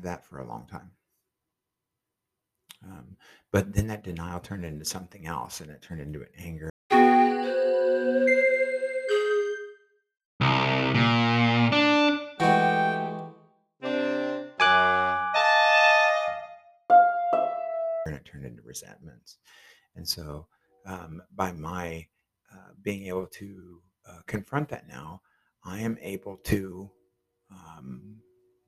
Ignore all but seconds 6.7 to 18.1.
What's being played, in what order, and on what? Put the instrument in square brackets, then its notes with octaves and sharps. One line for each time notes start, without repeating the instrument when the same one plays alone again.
[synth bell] B3 F#4 G#4 [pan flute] G5
[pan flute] C5
[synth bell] C7
[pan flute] G#4 [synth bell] G6
[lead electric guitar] C2
A#2
D4
[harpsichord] E3 G#3 [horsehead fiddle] A3 G4 [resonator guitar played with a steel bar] F#4 [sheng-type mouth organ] G5
[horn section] C3 C4 D4
[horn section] F#2 [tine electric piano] G#5 D6 F#6
[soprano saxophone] D#5 [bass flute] F5 [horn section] A5
[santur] F5
E5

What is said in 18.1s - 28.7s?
and it turned into resentments. And so, um, by my uh, being able to uh, confront that now, I am able to um,